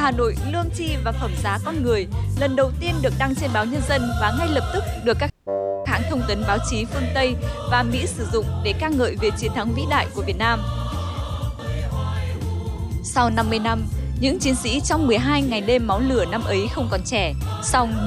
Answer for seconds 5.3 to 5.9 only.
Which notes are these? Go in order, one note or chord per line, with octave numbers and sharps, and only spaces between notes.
G2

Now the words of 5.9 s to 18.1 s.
hãng thông tấn báo chí phương Tây và Mỹ sử dụng để ca ngợi về chiến thắng vĩ đại của Việt Nam. Sau 50 năm, những chiến sĩ trong 12 ngày đêm máu lửa năm ấy không còn trẻ, song